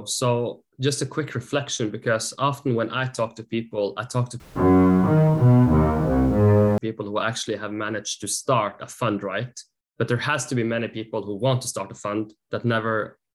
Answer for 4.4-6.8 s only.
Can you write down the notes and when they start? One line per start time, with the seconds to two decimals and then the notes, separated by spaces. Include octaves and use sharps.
4.57 F#2
5.06 D#3
5.36 B2
5.70 D#2
6.02 C2
6.33 G#2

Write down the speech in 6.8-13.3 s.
people who actually have managed to start a fund, right? But there has to be many people who want to start a fund that never